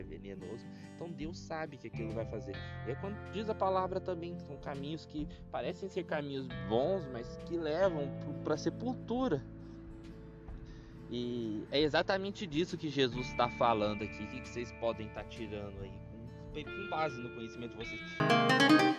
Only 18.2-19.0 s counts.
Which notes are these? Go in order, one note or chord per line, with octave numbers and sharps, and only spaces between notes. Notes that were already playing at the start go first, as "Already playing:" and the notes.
Already playing: C3 D#3 G#3
A#3
C4
C#4
D#4
G4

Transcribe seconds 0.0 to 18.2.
venenoso. Então Deus sabe que aquilo vai fazer. E é quando diz a palavra também, são caminhos que parecem ser caminhos bons, mas que levam para a sepultura. E é exatamente disso que Jesus está falando aqui. O que vocês podem estar tá tirando aí? Com base no conhecimento de vocês.